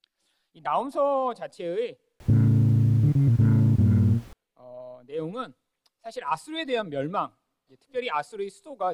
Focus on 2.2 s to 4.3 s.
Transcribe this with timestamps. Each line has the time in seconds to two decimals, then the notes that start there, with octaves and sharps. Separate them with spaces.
2.28 A2 C#3
3.03 D3
3.15 C#3
3.27 A#2
3.39 A2 C#3
3.78 G2 A#2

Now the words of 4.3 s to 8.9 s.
어, 내용은 사실 아수르에 대한 멸망, 특별히 아수르의 수도가